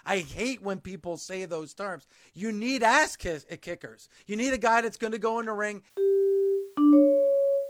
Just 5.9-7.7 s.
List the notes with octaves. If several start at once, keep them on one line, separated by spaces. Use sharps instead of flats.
G4
D4
C#5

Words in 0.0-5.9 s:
I hate when people say those terms. You need ass kiss- eh, kickers. You need a guy that's going to go in the ring